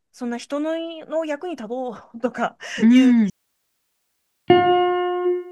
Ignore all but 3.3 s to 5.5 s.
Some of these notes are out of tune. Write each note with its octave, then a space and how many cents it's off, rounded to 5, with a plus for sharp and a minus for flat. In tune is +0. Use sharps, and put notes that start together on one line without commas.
F4 +40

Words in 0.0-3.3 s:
そんな人のの役に立とうとかういう意ん。